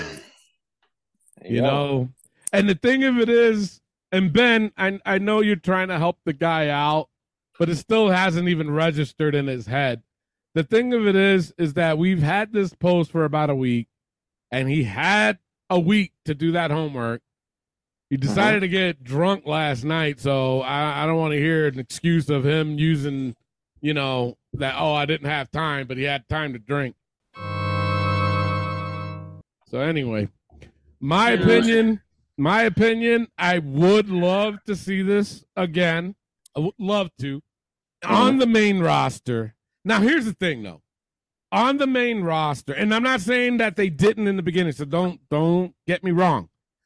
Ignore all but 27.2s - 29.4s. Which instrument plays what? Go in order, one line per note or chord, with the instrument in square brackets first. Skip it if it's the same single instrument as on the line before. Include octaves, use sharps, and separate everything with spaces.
[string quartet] G2 D#3 C5 C#6 E6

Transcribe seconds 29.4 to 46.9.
So anyway, my opinion, my opinion, I would love to see this again. I would love to on the main roster. Now here's the thing though. On the main roster, and I'm not saying that they didn't in the beginning, so don't don't get me wrong.